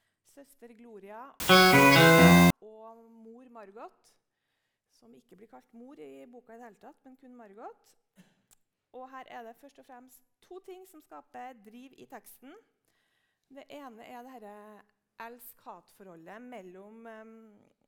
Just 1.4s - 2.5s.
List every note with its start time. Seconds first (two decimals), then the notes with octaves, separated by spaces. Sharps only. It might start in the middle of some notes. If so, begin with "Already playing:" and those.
1.49 F#3 C#5
1.73 C#3 B4
1.91 C#5
1.96 E3 C5
2.18 F2